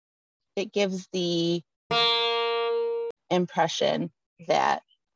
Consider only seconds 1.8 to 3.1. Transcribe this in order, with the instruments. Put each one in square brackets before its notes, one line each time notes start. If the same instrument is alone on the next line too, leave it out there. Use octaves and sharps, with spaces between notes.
[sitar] A#3